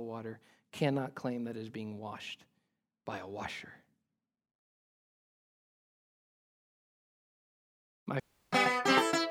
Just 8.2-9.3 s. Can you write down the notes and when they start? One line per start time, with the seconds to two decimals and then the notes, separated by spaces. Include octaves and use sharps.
8.52 G3 B3
8.66 B3
8.85 G3 C4 G4
8.97 E4 A4
9.13 E4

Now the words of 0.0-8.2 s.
water cannot claim that it is being washed by a washer. My